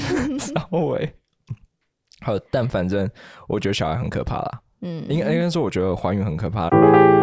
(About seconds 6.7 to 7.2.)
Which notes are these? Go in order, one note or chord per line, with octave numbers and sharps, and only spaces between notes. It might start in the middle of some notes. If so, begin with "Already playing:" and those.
A2 E3 G4
G#4
G4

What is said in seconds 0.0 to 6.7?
稍微好，但反正我觉得小孩很可怕啦。嗯，应该应该说，我觉得怀孕很可怕。